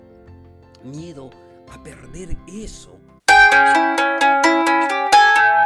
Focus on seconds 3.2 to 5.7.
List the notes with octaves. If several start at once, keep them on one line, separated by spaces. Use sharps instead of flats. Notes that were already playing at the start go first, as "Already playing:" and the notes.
G#4 G5
C#4
E4
C#4
C#4
E4
C#4
G4
A4 G#5
A3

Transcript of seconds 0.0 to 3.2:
Miedo a perder eso.